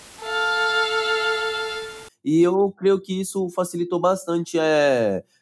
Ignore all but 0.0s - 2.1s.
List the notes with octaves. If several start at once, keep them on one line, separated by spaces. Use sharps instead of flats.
A4 F5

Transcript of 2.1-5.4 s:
E eu creio que isso facilitou bastante é,